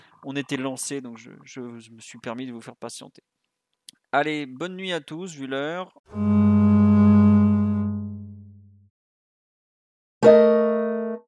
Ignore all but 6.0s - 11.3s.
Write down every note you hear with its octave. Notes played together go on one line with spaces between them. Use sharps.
G2 G#3
A3 A#4 D#5